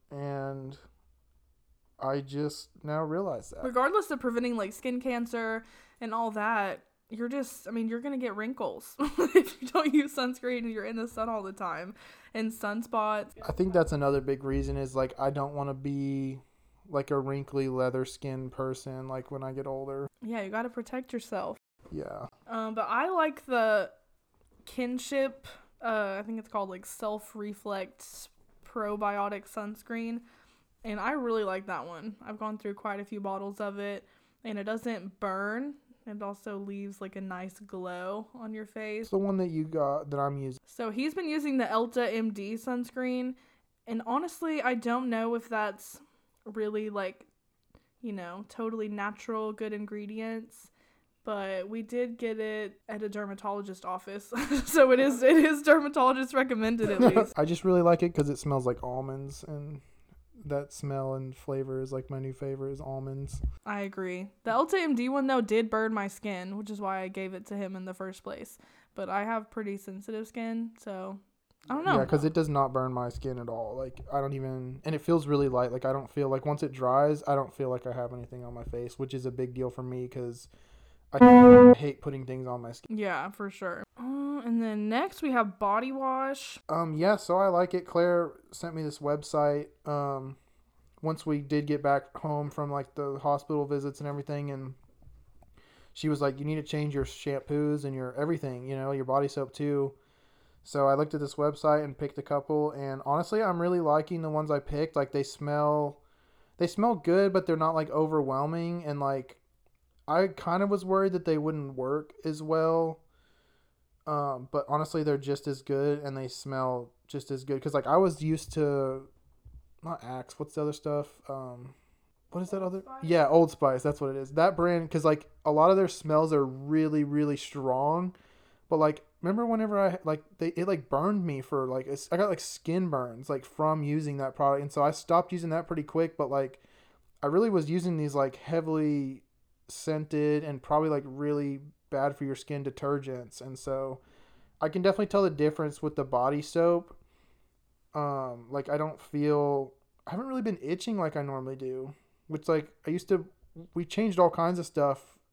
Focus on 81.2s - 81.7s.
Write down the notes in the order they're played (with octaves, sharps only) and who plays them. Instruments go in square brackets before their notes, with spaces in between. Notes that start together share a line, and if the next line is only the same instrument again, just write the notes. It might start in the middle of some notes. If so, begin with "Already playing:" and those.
Already playing: [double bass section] B3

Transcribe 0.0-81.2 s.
and I just now realize that. Regardless of preventing like skin cancer and all that, you're just, I mean, you're gonna get wrinkles if you don't use sunscreen and you're in the sun all the time and sunspots. I think that's another big reason is like I don't want to be like a wrinkly leather skin person like when I get older. Yeah, you got to protect yourself. Yeah. Um, but I like the kinship. Uh, I think it's called like self reflect probiotic sunscreen, and I really like that one. I've gone through quite a few bottles of it, and it doesn't burn. It also leaves like a nice glow on your face. It's the one that you got that I'm using. So he's been using the Elta MD sunscreen, and honestly, I don't know if that's really like, you know, totally natural, good ingredients but we did get it at a dermatologist office so it is it is dermatologist recommended at least i just really like it because it smells like almonds and that smell and flavor is like my new favorite is almonds i agree the elta md one though did burn my skin which is why i gave it to him in the first place but i have pretty sensitive skin so I don't know. Yeah, because it does not burn my skin at all. Like I don't even, and it feels really light. Like I don't feel like once it dries, I don't feel like I have anything on my face, which is a big deal for me because I